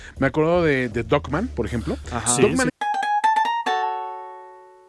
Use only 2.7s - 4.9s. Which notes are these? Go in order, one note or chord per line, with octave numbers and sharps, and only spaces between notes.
G#5
G5
G#5
A5
A5
A#5
F#4 A4 C#5 A5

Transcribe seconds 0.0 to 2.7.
me acuerdo de, de Dogman, por ejemplo. Ajá. Dogman, Sí, sí.